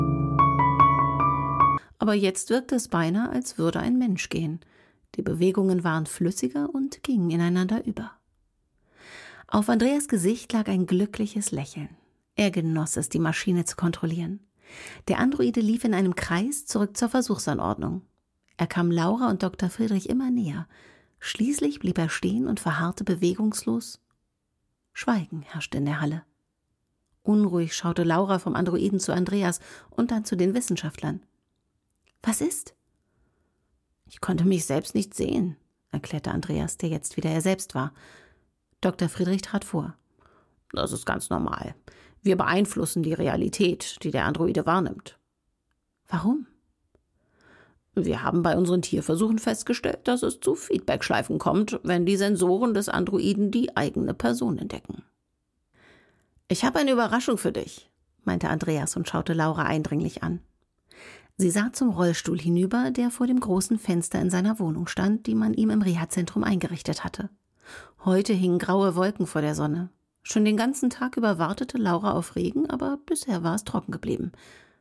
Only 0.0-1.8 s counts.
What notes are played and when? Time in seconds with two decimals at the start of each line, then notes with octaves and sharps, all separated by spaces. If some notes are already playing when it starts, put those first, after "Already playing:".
Already playing: D2 C#3 E3 D6
0.39 C#6
0.59 B5
0.80 C#6
0.99 C#6
1.20 D6
1.60 C#6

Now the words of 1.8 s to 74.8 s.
aber jetzt wirkte es beinahe, als würde ein Mensch gehen. Die Bewegungen waren flüssiger und gingen ineinander über. Auf Andreas Gesicht lag ein glückliches Lächeln. Er genoss es, die Maschine zu kontrollieren. Der Androide lief in einem Kreis zurück zur Versuchsanordnung. Er kam Laura und Dr. Friedrich immer näher. Schließlich blieb er stehen und verharrte bewegungslos Schweigen herrschte in der Halle. Unruhig schaute Laura vom Androiden zu Andreas und dann zu den Wissenschaftlern. Was ist? Ich konnte mich selbst nicht sehen, erklärte Andreas, der jetzt wieder er selbst war. Dr. Friedrich trat vor. Das ist ganz normal. Wir beeinflussen die Realität, die der Androide wahrnimmt. Warum? Wir haben bei unseren Tierversuchen festgestellt, dass es zu Feedbackschleifen kommt, wenn die Sensoren des Androiden die eigene Person entdecken. Ich habe eine Überraschung für dich, meinte Andreas und schaute Laura eindringlich an. Sie sah zum Rollstuhl hinüber, der vor dem großen Fenster in seiner Wohnung stand, die man ihm im Reha-Zentrum eingerichtet hatte. Heute hingen graue Wolken vor der Sonne. Schon den ganzen Tag über wartete Laura auf Regen, aber bisher war es trocken geblieben.